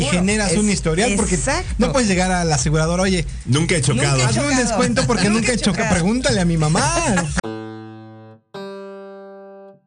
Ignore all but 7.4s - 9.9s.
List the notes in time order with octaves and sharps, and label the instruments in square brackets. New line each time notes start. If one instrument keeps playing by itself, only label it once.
[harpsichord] A2
G3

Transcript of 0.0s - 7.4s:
y generas Es- un historial, porque exacto. no puedes llegar a la aseguradora, oye, Nunca he chocado. Hazme un descuento porque Nunca nunca he he chocado. chocado. Pregúntale a mi mamá.